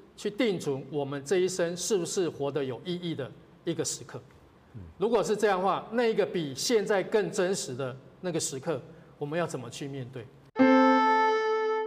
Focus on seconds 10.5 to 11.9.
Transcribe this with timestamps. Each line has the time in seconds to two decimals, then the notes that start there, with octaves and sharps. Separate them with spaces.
10.59 C4 A4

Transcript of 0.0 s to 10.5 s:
去定准我们这一生是不是活得有意义的一个时刻。如果是这样的话，那一个比现在更真实的那个时刻，我们要怎么去面对？